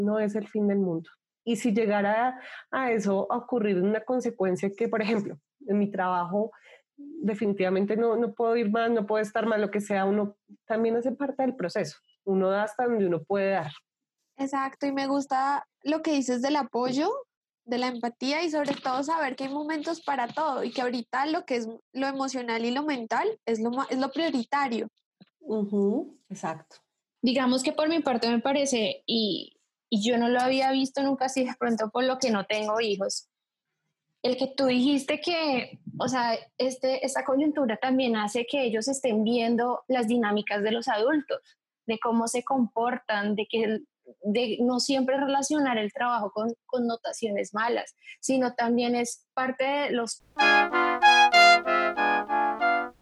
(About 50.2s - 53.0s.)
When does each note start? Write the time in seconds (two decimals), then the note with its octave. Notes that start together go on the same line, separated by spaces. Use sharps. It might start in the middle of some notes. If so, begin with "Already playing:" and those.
50.38 G#3 D4 F4 G#5
50.70 B3 D4 F4
51.01 B3 F4 G#5
51.32 G#3 B3 F4 F5
51.65 G#3 C4 F4 E5
51.96 G#3 B3 D4 F4 G#5
52.27 A3 D4 F4 G#5
52.58 B3 D4 F4 F5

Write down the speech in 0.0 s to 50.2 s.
no es el fin del mundo. Y si llegara a eso a ocurrir una consecuencia que, por ejemplo, en mi trabajo definitivamente no, no puedo ir más, no puedo estar más, lo que sea, uno también hace parte del proceso. Uno da hasta donde uno puede dar. Exacto, y me gusta lo que dices del apoyo, de la empatía y sobre todo saber que hay momentos para todo y que ahorita lo que es lo emocional y lo mental es lo, es lo prioritario. Exacto. Digamos que por mi parte me parece, y, y yo no lo había visto nunca así de pronto por lo que no tengo hijos, el que tú dijiste que, o sea, este, esta coyuntura también hace que ellos estén viendo las dinámicas de los adultos, de cómo se comportan, de que de no siempre relacionar el trabajo con connotaciones malas, sino también es parte de los